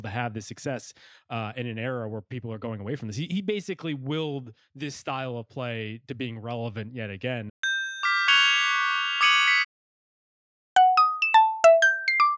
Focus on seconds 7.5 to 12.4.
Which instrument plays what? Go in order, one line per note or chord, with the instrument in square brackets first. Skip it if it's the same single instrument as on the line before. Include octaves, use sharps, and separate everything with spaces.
[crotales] G6
D6 F6 B6
C#6 F#6 G#6 C#7 F7 G7
D6 D#6 G#6 C#7 D#7 F#7
B6 C#7
[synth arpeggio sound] F#5
D#6
E7
A5
E5
G6
C7
D6